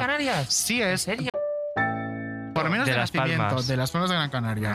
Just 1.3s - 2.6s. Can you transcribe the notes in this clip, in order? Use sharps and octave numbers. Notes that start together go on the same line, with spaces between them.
D5
A1 G5 E6 A6 C#7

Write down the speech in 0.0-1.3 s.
Canarias? Sí es, ¿En serio?